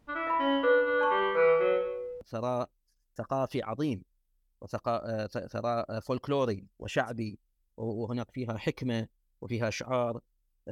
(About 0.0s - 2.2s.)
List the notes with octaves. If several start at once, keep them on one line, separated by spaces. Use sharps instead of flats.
D4
E4
E5 B5
C#4
D4 B4
D4
D5 A5 C#6
G3
E3 B4
F#3